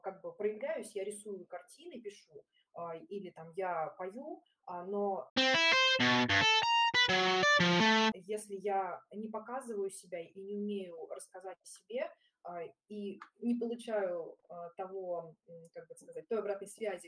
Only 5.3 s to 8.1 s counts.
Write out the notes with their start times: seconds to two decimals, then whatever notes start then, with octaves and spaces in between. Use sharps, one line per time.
5.37 C4
5.54 E4
5.73 C5
6.00 B2
6.29 G2
6.41 A4
6.63 A#5
6.95 B4
7.09 F#3
7.43 D5
7.60 F3
7.80 A3